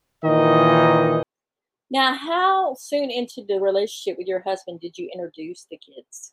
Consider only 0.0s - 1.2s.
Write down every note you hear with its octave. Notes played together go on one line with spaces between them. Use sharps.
A#2 D#3 E3 D#4 D#5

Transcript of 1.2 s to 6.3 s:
Now, how soon into the relationship with your husband did you introduce the kids?